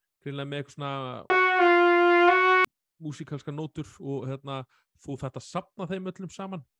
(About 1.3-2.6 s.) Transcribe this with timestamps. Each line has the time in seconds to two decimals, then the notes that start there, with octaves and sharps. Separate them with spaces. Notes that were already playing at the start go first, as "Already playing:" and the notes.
Already playing: F#4
1.59 F4
2.28 F#4